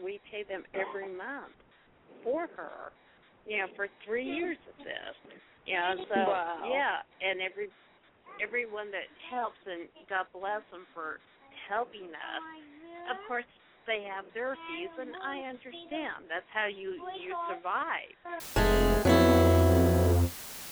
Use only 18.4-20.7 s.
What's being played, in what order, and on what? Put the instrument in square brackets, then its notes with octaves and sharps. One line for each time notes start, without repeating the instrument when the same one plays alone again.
[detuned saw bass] F1 [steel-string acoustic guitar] G#3 A3 G#4
[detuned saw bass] F2 [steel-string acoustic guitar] F#3 B3 E4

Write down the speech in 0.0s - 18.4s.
We pay them every month for her. You know, for three hmm. years of this. You know, so Wow. yeah, and every everyone that helps and God bless them for helping us. Of course, they have their fees, and I understand that's how you you survive.